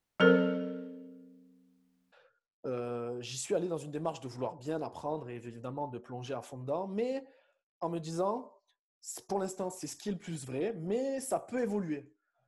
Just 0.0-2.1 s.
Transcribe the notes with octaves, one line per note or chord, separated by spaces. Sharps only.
F#3 C4 A4 A#4 C5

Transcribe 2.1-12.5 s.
euh, j'y suis allé dans une démarche de vouloir bien apprendre et évidemment de plonger à fond dedans, mais en me disant, pour l'instant, c'est ce qui est le plus vrai, mais ça peut évoluer.